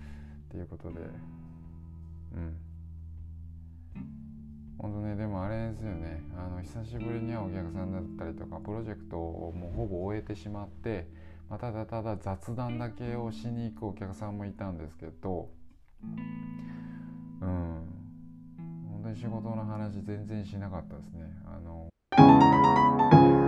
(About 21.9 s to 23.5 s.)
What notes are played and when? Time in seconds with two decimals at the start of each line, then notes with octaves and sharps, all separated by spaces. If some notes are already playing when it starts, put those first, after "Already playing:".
22.12 G5
22.18 E2 C#3 E3 G#3 C#4 G#5
22.29 A5
22.41 A#5
22.52 B5
22.64 A#5
22.76 B5
22.99 A5
23.11 C#2 C#3 F3 G#5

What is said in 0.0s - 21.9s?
ていうことでうん。本当ねでもあれですよね。あの久しぶりに会うお客さんだったりとかプロジェクトをもうほぼ終えてしまって、まあ、ただただ雑談だけをしに行くお客さんもいたんですけどうん。本当に仕事の話全然しなかったですね。あの